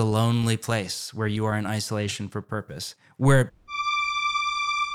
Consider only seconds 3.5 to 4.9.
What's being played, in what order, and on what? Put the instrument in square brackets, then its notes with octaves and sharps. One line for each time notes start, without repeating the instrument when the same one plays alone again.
[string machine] D6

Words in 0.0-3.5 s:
a lonely place where you are in isolation for purpose. Where it